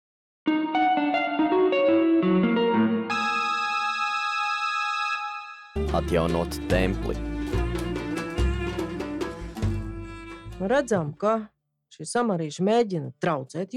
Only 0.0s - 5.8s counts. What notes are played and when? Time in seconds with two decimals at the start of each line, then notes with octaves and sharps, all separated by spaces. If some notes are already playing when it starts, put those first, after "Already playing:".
0.47 D#4
0.75 F#5
0.97 D4
1.14 F5
1.39 D#4
1.52 F#4
1.72 C#5
1.88 E4
2.23 F#3
2.43 A#3
2.56 A#4
2.74 A2
3.10 G#5 D#6 E6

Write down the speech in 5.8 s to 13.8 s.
atjaunot templi. Redzam, ka šie samarīši mēģina traucēt